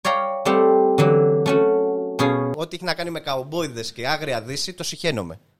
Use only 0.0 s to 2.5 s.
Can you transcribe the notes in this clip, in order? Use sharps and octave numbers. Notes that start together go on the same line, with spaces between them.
C#5 D5 F5 G5 A#5
G3 A3 C4 G4 F#5
D3 E3 F#3
A3 C#4 F#4
B2 C#4 G#4 F5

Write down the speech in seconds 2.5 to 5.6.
Ό,τι έχει να κάνει με καουμπόηδες και άγρια δύση, το συχαίνομαι.